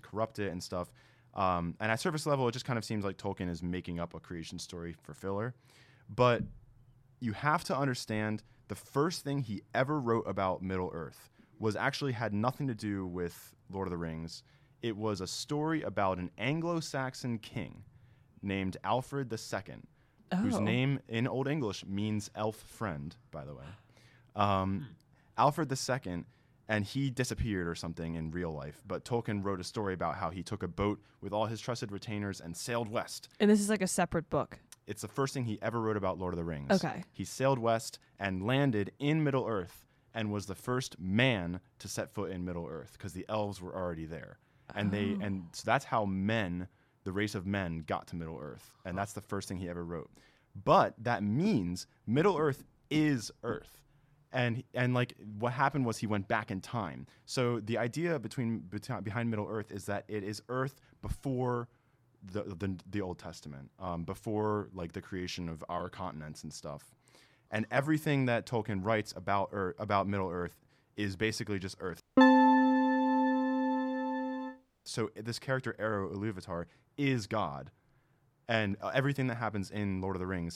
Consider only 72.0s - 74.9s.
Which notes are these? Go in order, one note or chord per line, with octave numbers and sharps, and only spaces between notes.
C4 A5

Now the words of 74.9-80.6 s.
So this character Eru Iluvatar is God, and uh, everything that happens in Lord of the Rings